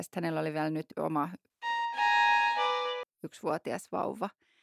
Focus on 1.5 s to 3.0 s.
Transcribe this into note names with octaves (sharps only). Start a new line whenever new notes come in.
A#5
G#5 A#5
B4 D5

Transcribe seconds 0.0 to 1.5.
Ja sitten hänellä oli vielä nyt oma